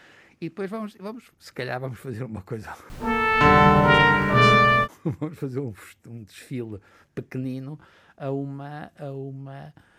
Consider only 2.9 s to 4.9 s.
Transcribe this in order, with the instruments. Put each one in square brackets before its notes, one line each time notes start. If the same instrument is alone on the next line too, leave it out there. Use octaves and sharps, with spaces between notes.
[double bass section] A#3 [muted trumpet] A4
[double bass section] F#1 D#2 G3 [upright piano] D3
[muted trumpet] A#4
[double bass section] B2 G#3 A3 [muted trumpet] D5